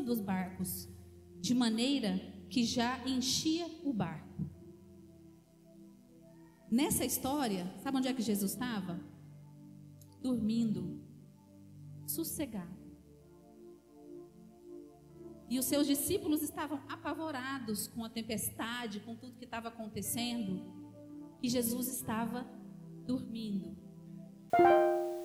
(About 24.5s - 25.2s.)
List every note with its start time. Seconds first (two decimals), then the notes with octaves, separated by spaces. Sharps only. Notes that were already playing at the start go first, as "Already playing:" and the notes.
24.53 F5
24.59 F4
24.65 G5
24.70 D#5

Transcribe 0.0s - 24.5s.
dos barcos, de maneira que já enchia o barco. Nessa história, sabe onde é que Jesus estava? dormindo, sossegado. E os seus discípulos estavam apavorados com a tempestade, com tudo que estava acontecendo. E Jesus estava dormindo.